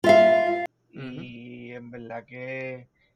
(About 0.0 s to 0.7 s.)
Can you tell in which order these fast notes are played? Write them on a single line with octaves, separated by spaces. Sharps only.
F4 E5 F5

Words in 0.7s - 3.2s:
Y en verdad que